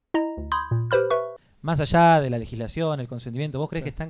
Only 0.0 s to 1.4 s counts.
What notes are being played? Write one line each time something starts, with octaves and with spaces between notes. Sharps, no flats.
E4 D#5 A#5
D2
B5 C6 D#6 G6 G#6
A#2
G4 B4 C5 B5 F6
B4 E5 C#6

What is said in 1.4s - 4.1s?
más allá de la legislación, el consentimiento, vos crees que están